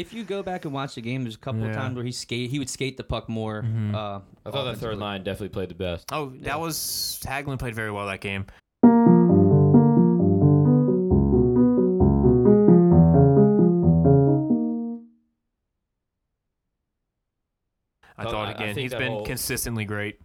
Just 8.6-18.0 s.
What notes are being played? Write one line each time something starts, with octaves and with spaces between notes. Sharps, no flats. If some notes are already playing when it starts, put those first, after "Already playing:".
A#3
F3
G2
D3
A#3
F3
G2
D3
B3
F#3
C#2
B2
B3
F#3
C#2
B2
G#3
F3
E2
C#3
G#3
F3
E2
C#3
D#4
A#3